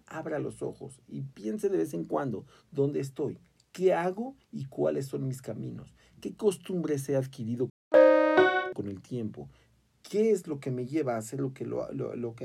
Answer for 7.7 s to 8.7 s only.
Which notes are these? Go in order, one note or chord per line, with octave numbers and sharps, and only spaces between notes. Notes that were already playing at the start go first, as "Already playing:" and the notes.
D#4 C5 D5
F#4